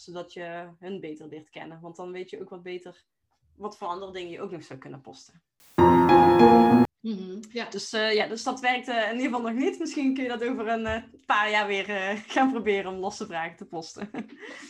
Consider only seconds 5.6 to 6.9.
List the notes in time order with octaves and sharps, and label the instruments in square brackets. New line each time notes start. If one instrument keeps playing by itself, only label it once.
[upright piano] F2 A#5
F3 G#5
A#3 G#5
B2